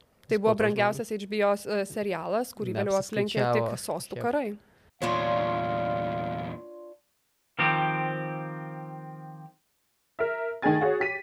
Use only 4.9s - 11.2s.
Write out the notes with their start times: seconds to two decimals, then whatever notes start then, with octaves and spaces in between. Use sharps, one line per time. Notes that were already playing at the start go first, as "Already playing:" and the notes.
5.02 E2 A#2 D4 F4 C#5 F5
7.59 D#3 F3 C4 G4
10.19 A#4 E5
10.62 D#3 A3 G#4 G#5 A6
10.81 F#4 G#4 C#5
11.00 G4 B6 D#7